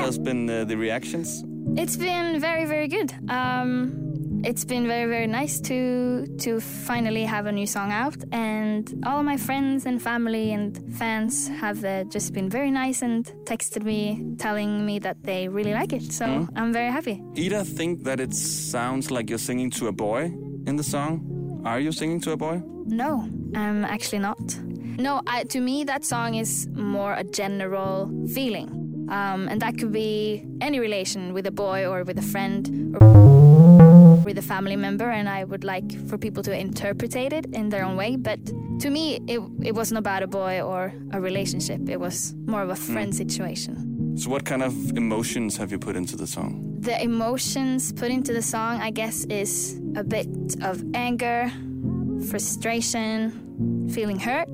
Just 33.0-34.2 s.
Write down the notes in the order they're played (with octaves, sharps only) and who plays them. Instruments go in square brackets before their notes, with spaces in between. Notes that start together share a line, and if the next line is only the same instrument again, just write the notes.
[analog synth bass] A2
G#2
C#3
D3
D#3
E3
F3
E3
F3
E3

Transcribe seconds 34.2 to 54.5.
with a family member. And I would like for people to interpret it in their own way. But to me, it, it wasn't about a boy or a relationship, it was more of a friend situation. So, what kind of emotions have you put into the song? The emotions put into the song, I guess, is a bit of anger, frustration, feeling hurt.